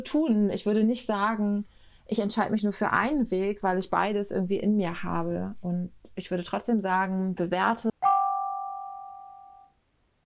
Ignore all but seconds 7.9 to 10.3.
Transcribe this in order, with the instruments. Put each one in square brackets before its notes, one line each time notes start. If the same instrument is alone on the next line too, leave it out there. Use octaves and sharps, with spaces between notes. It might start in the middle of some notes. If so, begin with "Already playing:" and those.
[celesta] F#5 G5 D6